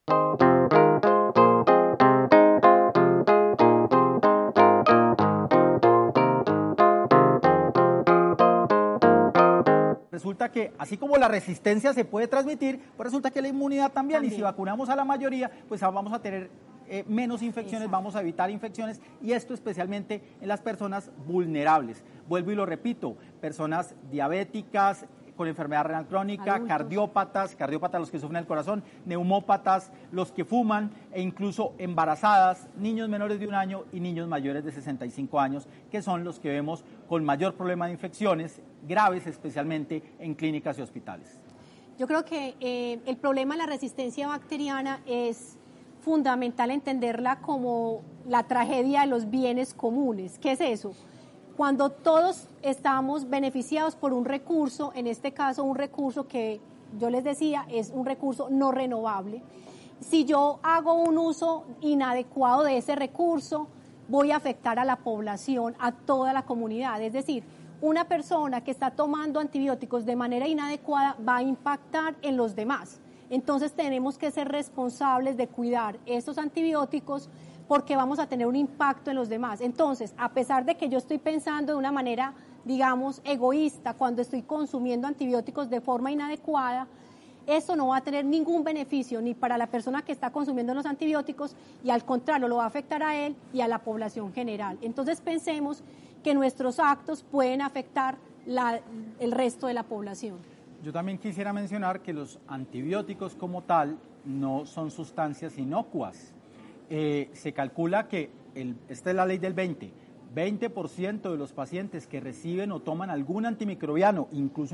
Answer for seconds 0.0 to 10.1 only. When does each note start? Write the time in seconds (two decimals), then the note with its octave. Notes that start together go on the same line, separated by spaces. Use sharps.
0.08 D#3 C4 G#4 C5 D#5
0.39 F2 C3 F3 C4
0.71 D#3 G#3 F4 A#4
1.03 G#3 F4 C5 D#5
1.35 A#2 F3 A#3 G#4 C5
1.67 F3 G#3 C4 G#4 D#5
2.00 C3 G#3 C4
2.31 G#3 C4 D#4 C5
2.63 G#3 C4 F4 C5
2.95 C3 F3 G#3 F4
3.27 G#3 F4 G#4 D#5
3.59 A#2 A#3 D#4 G#4 D#5
3.91 C3 F3 C4 G#4 C5
4.23 G#3 C4 D#4 C5
4.56 G#2 G#3 C4 F4 A#4
4.86 A#2 A#3 D#4 A#4 D#5
5.19 G#2 D#3 G#3 D#4
5.51 C3 F3 C4 D#4 A#4
5.83 A#2 A#3 F4 G#4 C5
6.15 C3 D#3 A#3 D#4 A#4
6.47 G#2 D#3 G#3
6.78 G#3 F4 C5 D#5
7.11 C3 D#3 G#3 F4
7.43 F2 D#3 C4 G#4
7.75 C3 F3 G#3 C4
8.07 F3 C4 G#4 D#5
8.39 F3 A#3 F4 C5 D#5
8.70 G#3 D#4 C5 D#5
9.02 G#2 F3 A#3 D#4
9.35 F3 C4 F4 A#4 D#5
9.66 D#3 G#3 C4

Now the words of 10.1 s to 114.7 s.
resulta que así como la resistencia se puede transmitir, pues resulta que la inmunidad también. Y si vacunamos a la mayoría, pues vamos a tener eh, menos infecciones, vamos a evitar infecciones y esto especialmente en las personas vulnerables. Vuelvo y lo repito, personas diabéticas, con enfermedad renal crónica, cardiópatas, cardiópatas los que sufren el corazón, neumópatas, los que fuman e incluso embarazadas, niños menores de un año y niños mayores de 65 años, que son los que vemos con mayor problema de infecciones graves, especialmente en clínicas y hospitales. Yo creo que eh, el problema de la resistencia bacteriana es fundamental entenderla como la tragedia de los bienes comunes. ¿Qué es eso? Cuando todos estamos beneficiados por un recurso, en este caso un recurso que yo les decía es un recurso no renovable. Si yo hago un uso inadecuado de ese recurso, voy a afectar a la población, a toda la comunidad. Es decir, una persona que está tomando antibióticos de manera inadecuada va a impactar en los demás. Entonces tenemos que ser responsables de cuidar esos antibióticos porque vamos a tener un impacto en los demás. Entonces, a pesar de que yo estoy pensando de una manera, digamos, egoísta cuando estoy consumiendo antibióticos de forma inadecuada, eso no va a tener ningún beneficio ni para la persona que está consumiendo los antibióticos y al contrario lo va a afectar a él y a la población general. Entonces pensemos que nuestros actos pueden afectar el resto de la población. Yo también quisiera mencionar que los antibióticos como tal no son sustancias inocuas. Eh, se calcula que, esta es la ley del 20, 20% de los pacientes que reciben o toman algún antimicrobiano, incluso